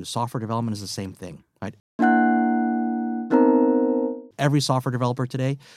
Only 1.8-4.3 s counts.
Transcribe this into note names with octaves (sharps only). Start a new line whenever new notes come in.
A#3 D4 E4 F#5 F#6
B3 C4 D#4 A#4 C5 A#5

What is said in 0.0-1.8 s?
Software development is the same thing, right?